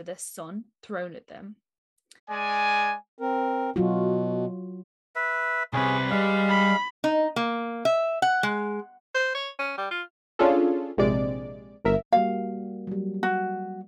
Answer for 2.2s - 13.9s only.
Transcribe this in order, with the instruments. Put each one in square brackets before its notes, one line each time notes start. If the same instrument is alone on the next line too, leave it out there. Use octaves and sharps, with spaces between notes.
[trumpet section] G#3 D5 G#5
[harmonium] C4 A#4
[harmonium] B2 [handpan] F#3 F4 F#4
[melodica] B4 E5
[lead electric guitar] C2 C3 [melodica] C#4 G#4 [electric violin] B4
[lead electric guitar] G3 [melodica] G#3 F5
[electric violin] B5
[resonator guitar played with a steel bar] D#4
A#3
E5
F#5
G#3
[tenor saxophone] C5
C#5
C#4
G3
F4
[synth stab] C#4 D4 F4 G#4 A4
A#1 C3 G#3 D5 D7
G1 A#4 E5
[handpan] G3 A#3 F#4 [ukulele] F5
[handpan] F#3 G3
[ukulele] F#4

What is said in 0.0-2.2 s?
the sun thrown at them.